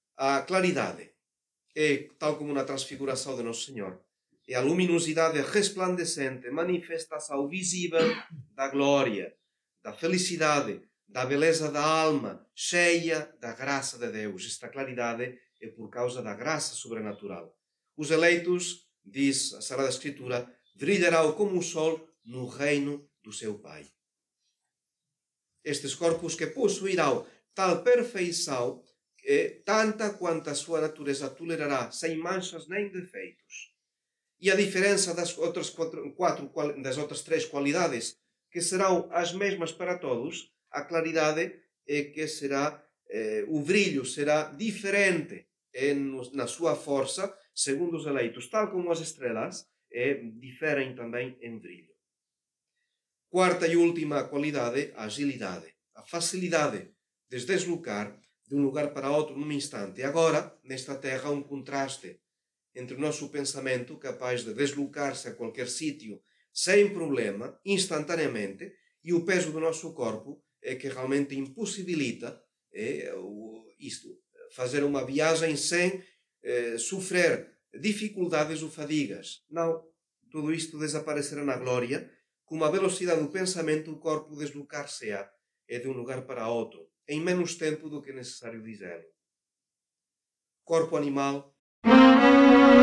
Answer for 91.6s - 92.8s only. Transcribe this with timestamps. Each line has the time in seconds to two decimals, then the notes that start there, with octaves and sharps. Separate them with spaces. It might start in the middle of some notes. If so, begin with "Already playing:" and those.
91.88 A#3 C4
92.20 B3 C#4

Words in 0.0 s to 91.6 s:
a claridade. É tal como na transfiguração de Nosso Senhor. É a luminosidade resplandecente, manifestação visível da glória, da felicidade, da beleza da alma, cheia da graça de Deus. Esta claridade é por causa da graça sobrenatural. Os eleitos, diz a Sagrada Escritura, brilharão como o sol no reino do seu Pai. Estes corpos que possuirão tal perfeição, é tanta quanto a sua natureza tolerará, sem manchas nem defeitos. E a diferença das outras quatro, quatro das outras três qualidades, que serão as mesmas para todos, a claridade é que será eh, o brilho será diferente en, na sua força segundo os eleitos, tal como as estrelas eh, diferem também em brilho. Quarta e última qualidade, a agilidade, a facilidade de deslocar de um lugar para outro num instante. Agora, nesta terra, um contraste entre o nosso pensamento, capaz de deslocar-se a qualquer sítio sem problema, instantaneamente, e o peso do nosso corpo, é que realmente impossibilita é, isto, fazer uma viagem sem é, sofrer dificuldades ou fadigas. Não, tudo isto desaparecerá na glória, com a velocidade do pensamento o corpo deslocar-se-á é de um lugar para outro, em menos tempo do que é necessário dizer. Corpo animal